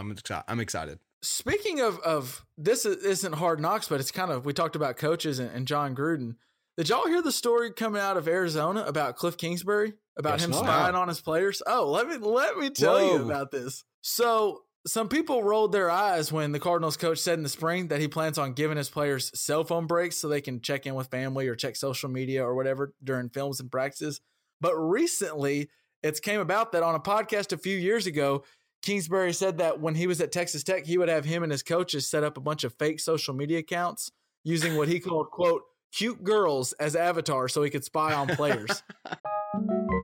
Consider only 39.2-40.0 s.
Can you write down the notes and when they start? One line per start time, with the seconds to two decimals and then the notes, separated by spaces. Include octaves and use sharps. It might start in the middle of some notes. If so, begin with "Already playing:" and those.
39.25 D#5 G#5 D#6
39.54 G3 A3
39.69 F#4 E5
39.89 D2 F#3 A#4 C6 B6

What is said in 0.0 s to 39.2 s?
I'm excited. I'm excited. Speaking of of this is- isn't Hard Knocks, but it's kind of we talked about coaches and, and Jon Gruden. Did y'all hear the story coming out of Arizona about Cliff Kingsbury about Guess him not. spying on his players? Oh, let me let me tell you about this. So some people rolled their eyes when the Cardinals coach said in the spring that he plans on giving his players cell phone breaks so they can check in with family or check social media or whatever during films and practices. But recently, it's came about that on a podcast a few years ago, Kingsbury said that when he was at Texas Tech, he would have him and his coaches set up a bunch of fake social media accounts using what he called, quote, cute girls as avatars so he could spy on players.